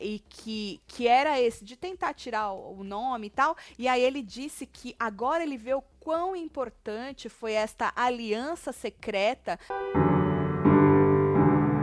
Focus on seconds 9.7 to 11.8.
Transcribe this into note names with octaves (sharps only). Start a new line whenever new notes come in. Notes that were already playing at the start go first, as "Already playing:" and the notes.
Already playing: G4 B4
F#1 E2 D3 F#3
G1 G2 D3 G3
E1 E2 D3